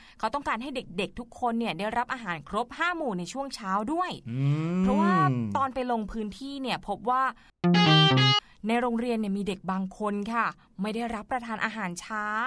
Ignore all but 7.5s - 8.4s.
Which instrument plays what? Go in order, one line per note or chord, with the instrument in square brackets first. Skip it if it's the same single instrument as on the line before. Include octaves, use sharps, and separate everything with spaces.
[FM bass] F3
[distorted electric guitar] G#4
[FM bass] D#3 [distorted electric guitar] G4
[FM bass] C3
[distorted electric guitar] G#4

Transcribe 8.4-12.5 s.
ในโรงเรียนเนี่ยมีเด็กบางคนค่ะไม่ได้รับประทานอาหารเช้า